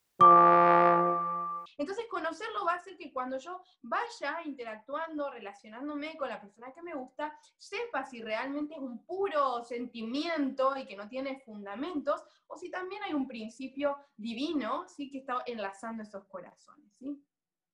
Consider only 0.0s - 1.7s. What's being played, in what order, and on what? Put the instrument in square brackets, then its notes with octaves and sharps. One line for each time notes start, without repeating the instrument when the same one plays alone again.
[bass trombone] F3 [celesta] D6